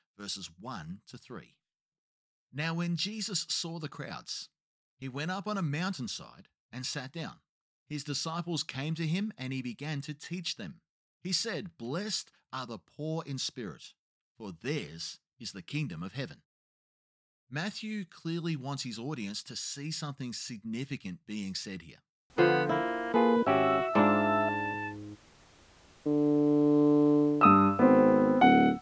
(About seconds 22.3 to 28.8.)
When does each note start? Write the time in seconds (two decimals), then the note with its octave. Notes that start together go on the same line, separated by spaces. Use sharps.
22.38 D3 F3 B3 C5
22.69 A#3 E4
23.14 A#3 F4 G#4 A4 B4
23.47 G#1 C#4 F#4 G4 E5
23.95 G#2 D4 F4 D5 A5
26.06 D3
27.41 G2 D#6 E6
27.79 G#1 B3 C4
28.41 D1 F#5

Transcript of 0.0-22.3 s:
verses 1 to 3. Now, when Jesus saw the crowds, he went up on a mountainside and sat down. His disciples came to him and he began to teach them. He said, Blessed are the poor in spirit, for theirs is the kingdom of heaven. Matthew clearly wants his audience to see something significant being said here.